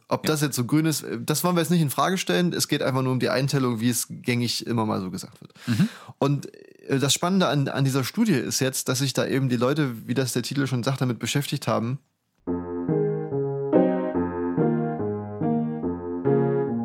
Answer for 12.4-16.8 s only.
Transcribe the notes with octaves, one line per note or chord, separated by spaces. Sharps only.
F2
D#3 G#3
C#3
F#3 C4 D#4
F2
D#3 A#3 F4
G#2
D#3 A#3
F2
C#3 F3 A#3
A#2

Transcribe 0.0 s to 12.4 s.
Ob das jetzt so grün ist, äh, das wollen wir jetzt nicht in Frage stellen. Es geht einfach nur um die Einteilung, wie es gängig immer mal so gesagt wird. Und äh, das Spannende an, an dieser Studie ist jetzt, dass sich da eben die Leute, wie das der Titel schon sagt, damit beschäftigt haben,